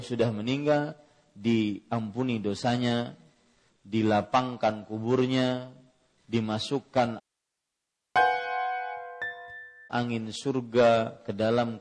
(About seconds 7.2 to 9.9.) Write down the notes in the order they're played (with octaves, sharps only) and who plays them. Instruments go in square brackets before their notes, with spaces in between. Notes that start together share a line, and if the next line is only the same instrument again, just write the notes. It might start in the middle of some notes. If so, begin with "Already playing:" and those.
[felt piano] B4 F5 C6 [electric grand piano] F#5 G#5 G6
[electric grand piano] A6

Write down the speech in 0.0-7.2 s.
sudah meninggal diampuni dosanya, dilapangkan kuburnya, dimasukkan